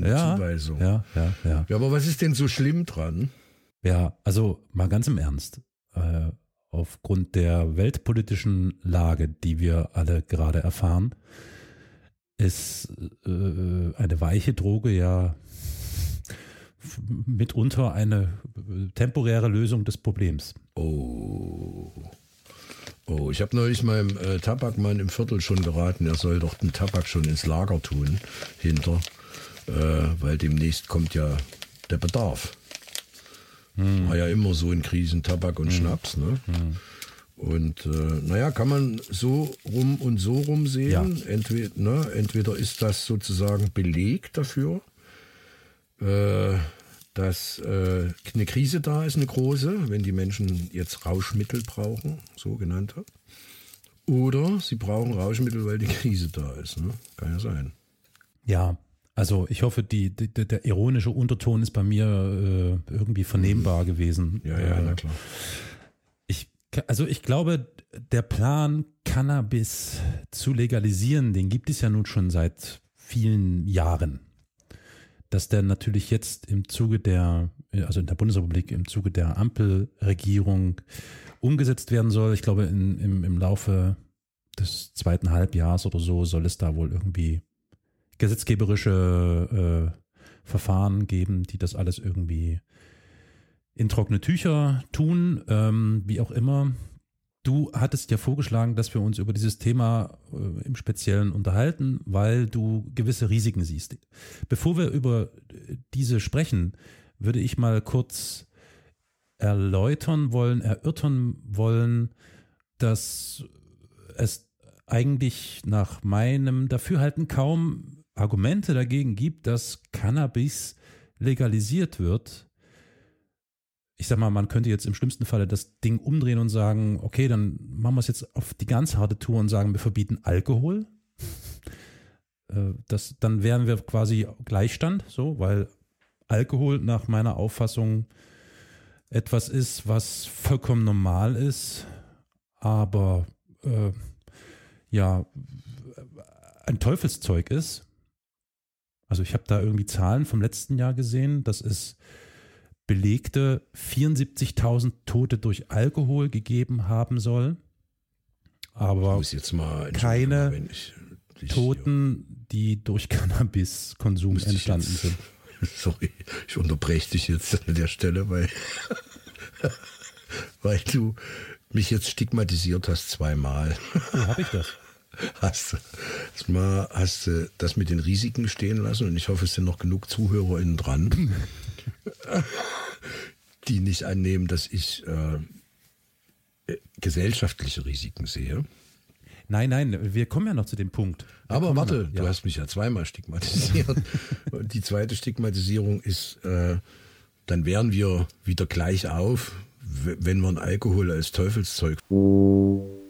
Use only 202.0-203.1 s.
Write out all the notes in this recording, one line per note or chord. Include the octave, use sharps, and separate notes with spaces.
G2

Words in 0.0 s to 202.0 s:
eine Ja, Zuweisung. ja, ja, ja. Ja, aber was ist denn so schlimm dran? Ja, also mal ganz im Ernst. Äh, aufgrund der weltpolitischen Lage, die wir alle gerade erfahren, ist äh, eine weiche Droge ja mitunter eine äh, temporäre Lösung des Problems. Oh. Oh, ich habe neulich meinem äh, Tabakmann im Viertel schon geraten, er soll doch den Tabak schon ins Lager tun, hinter, äh, weil demnächst kommt ja der Bedarf. War ja immer so in Krisen Tabak und Schnaps, ne? Und äh, naja, kann man so rum und so rum sehen. Ja. Entweder, ne, entweder ist das sozusagen Beleg dafür, äh, dass äh, eine Krise da ist, eine große, wenn die Menschen jetzt Rauschmittel brauchen, sogenannte. Oder sie brauchen Rauschmittel, weil die Krise da ist. Ne? Kann ja sein. Ja, also ich hoffe, die, die, der ironische Unterton ist bei mir äh, irgendwie vernehmbar gewesen. Ja, ja, äh, na klar. Ich, also ich glaube, der Plan, Cannabis zu legalisieren, den gibt es ja nun schon seit vielen Jahren. Dass der natürlich jetzt im Zuge der, also in der Bundesrepublik, im Zuge der Ampelregierung umgesetzt werden soll. Ich glaube, in, im, im Laufe des zweiten Halbjahres oder so soll es da wohl irgendwie gesetzgeberische äh, Verfahren geben, die das alles irgendwie in trockene Tücher tun, ähm, wie auch immer. Du hattest ja vorgeschlagen, dass wir uns über dieses Thema äh, im Speziellen unterhalten, weil du gewisse Risiken siehst. Bevor wir über diese sprechen, würde ich mal kurz erläutern wollen, erörtern wollen, dass es eigentlich nach meinem Dafürhalten kaum Argumente dagegen gibt, dass Cannabis legalisiert wird. Ich sag mal, man könnte jetzt im schlimmsten Falle das Ding umdrehen und sagen, okay, dann machen wir es jetzt auf die ganz harte Tour und sagen, wir verbieten Alkohol. Äh, Das, dann wären wir quasi Gleichstand, so, weil Alkohol nach meiner Auffassung etwas ist, was vollkommen normal ist, aber äh, ja, ein Teufelszeug ist. Also ich habe da irgendwie Zahlen vom letzten Jahr gesehen, dass es belegte 74.000 Tote durch Alkohol gegeben haben soll, Ich aber mal keine wenn ich dich Toten, die durch Cannabiskonsum ich entstanden jetzt- sind. Sorry, ich unterbreche dich jetzt an der Stelle, weil, weil du mich jetzt stigmatisiert hast zweimal. Oh, habe ich das? Hast du das mal hast du das mit den Risiken stehen lassen und ich hoffe, es sind noch genug ZuhörerInnen dran, die nicht annehmen, dass ich äh, gesellschaftliche Risiken sehe. Nein, nein, wir kommen ja noch zu dem Punkt. Wir Aber warte, noch, du ja. hast mich ja zweimal stigmatisiert. Die zweite Stigmatisierung ist, äh, dann wären wir wieder gleich auf, wenn wir einen Alkohol als Teufelszeug